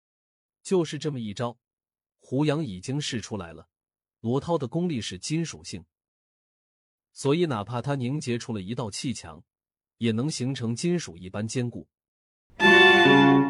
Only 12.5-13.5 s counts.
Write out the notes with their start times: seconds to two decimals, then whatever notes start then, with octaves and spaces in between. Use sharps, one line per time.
12.61 G3 F4 F#4 A5
13.05 C#3